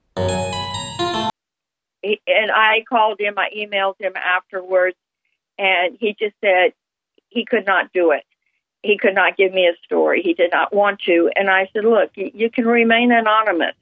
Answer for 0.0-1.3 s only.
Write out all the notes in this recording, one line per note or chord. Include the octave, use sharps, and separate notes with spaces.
F#2
G#5
B5
A#5
F4
A3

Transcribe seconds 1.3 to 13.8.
he, and I called him, I emailed him afterwards, and he just said he could not do it. He could not give me a story. He did not want to. And I said, "Look, you, you can remain anonymous.